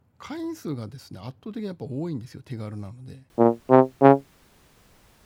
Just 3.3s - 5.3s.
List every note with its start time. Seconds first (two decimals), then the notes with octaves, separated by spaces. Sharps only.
3.38 A#2
3.70 C3
4.02 C#3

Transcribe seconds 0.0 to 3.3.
会員数がですね圧倒的にやっぱ多いんですよ手軽なので。